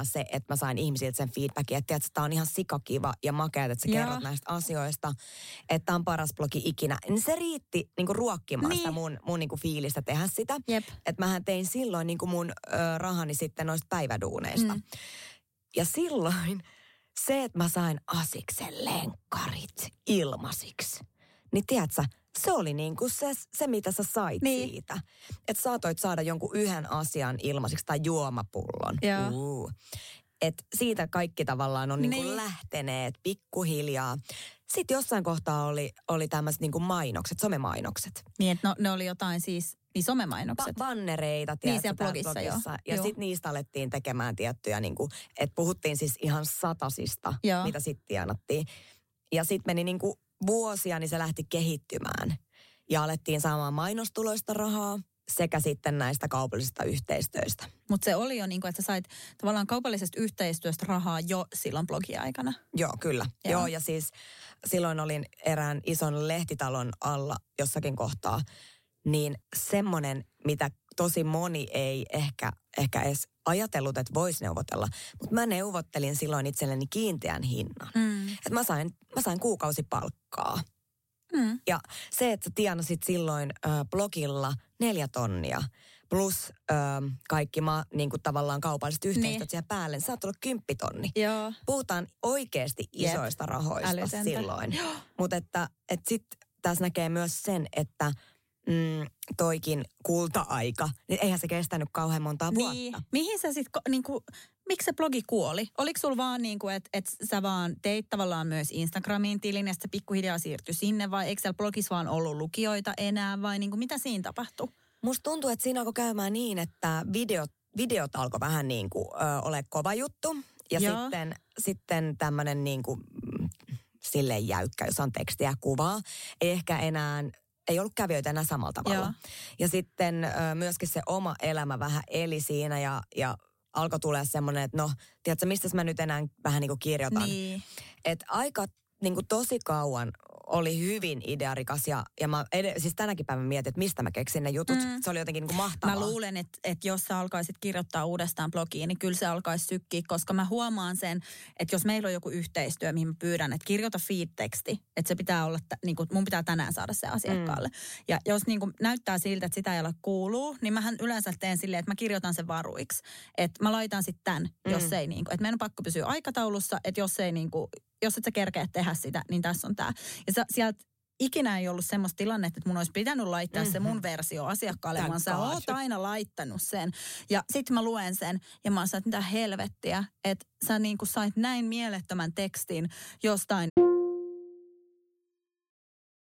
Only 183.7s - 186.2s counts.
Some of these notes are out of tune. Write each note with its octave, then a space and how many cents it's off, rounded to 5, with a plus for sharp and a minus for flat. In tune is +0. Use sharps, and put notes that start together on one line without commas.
F4 +10